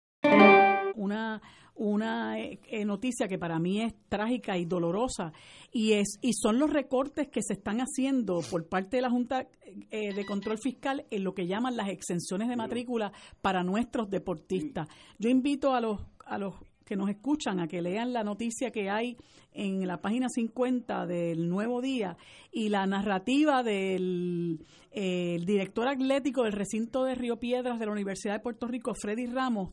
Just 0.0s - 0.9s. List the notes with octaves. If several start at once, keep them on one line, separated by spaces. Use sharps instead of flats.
D4
G#3
G4